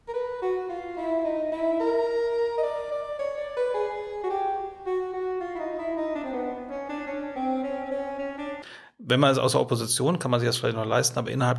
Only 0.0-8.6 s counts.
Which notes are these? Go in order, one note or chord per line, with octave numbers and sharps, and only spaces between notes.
A#4
B4
F#4
F4
E4
D#4
E4
A#4
D#5
D5
D5
C#5
D5
B4
G#4
F#4
G4
F#4
F#4
F4
E4
D#4
E4
D#4
D4
C4
B3
C#4
D4
C#4
C4
C#4
C4
C#4
C#4
D4